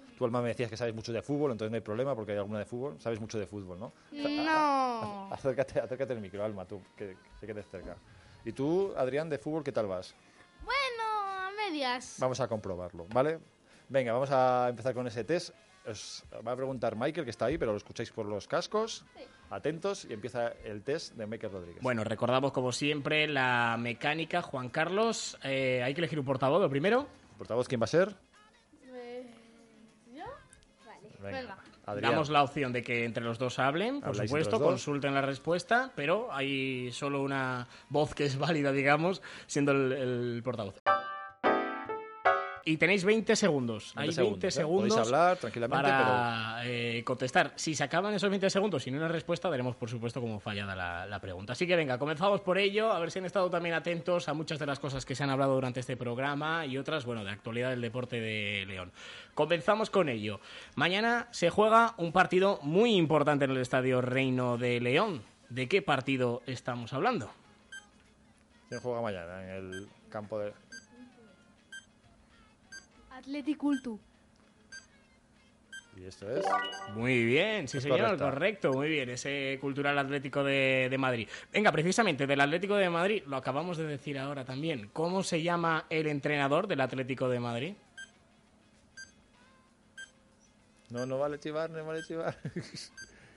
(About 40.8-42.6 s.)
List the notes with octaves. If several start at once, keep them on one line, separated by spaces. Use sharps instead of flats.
D5 G5 D6 E6
B3 C#4 E4 G4 A4 D#5
A4
G4 C#5 E5 F#5 D#6 F6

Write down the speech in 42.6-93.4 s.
Y tenéis 20 segundos. 20 hay 20 segundos, ¿eh? segundos Podéis hablar tranquilamente, para eh, contestar. Si se acaban esos 20 segundos sin una respuesta, daremos, por supuesto, como fallada la, la pregunta. Así que venga, comenzamos por ello. A ver si han estado también atentos a muchas de las cosas que se han hablado durante este programa y otras, bueno, de actualidad del deporte de León. Comenzamos con ello. Mañana se juega un partido muy importante en el Estadio Reino de León. ¿De qué partido estamos hablando? ¿Quién juega mañana en el campo de...? Athletic Cultu. Y esto es... Muy bien, sí Es señor, correcto, muy bien, ese cultural atlético de, de Madrid. Venga, precisamente del Atlético de Madrid, lo acabamos de decir ahora también. ¿Cómo se llama el entrenador del Atlético de Madrid? No, no vale chivar, no vale chivar.